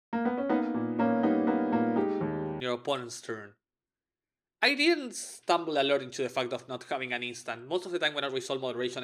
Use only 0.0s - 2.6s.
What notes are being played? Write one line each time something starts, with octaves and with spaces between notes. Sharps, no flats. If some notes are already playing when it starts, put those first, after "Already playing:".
A#3
B3
C#4
A#3 B3 D#4
A#2
A#2 A#3 C#4
G3 B3 D#4
A#3 B3
A#2 A#3
G#3 D#4 G4
D#2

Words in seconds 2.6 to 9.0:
your opponent's turn. I didn't stumble a lot into the fact of not having an instant. Most of the time when I resolved moderation,